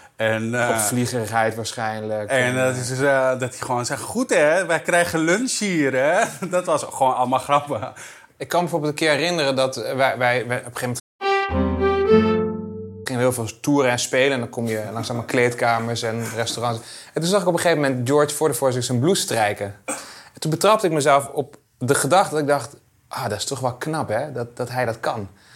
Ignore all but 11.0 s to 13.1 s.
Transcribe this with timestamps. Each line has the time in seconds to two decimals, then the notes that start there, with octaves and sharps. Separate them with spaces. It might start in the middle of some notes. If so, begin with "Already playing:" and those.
11.22 G4
11.50 E2 C3 G3
11.79 G4
12.08 G2 F3 A3 A4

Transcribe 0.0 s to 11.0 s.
en, eh, Opvliegerigheid waarschijnlijk. En dat, is, eh, dat hij gewoon zegt, goed hè, wij krijgen lunch hier hè. Dat was gewoon allemaal grappen. Ik kan me bijvoorbeeld een keer herinneren dat wij, wij, wij- op een gegeven moment